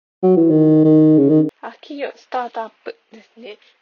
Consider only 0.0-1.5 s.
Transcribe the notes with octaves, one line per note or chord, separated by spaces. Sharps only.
F#3
E3
D#3
D#3
C#3
D#3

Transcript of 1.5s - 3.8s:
あ、企業、スタートアップですね。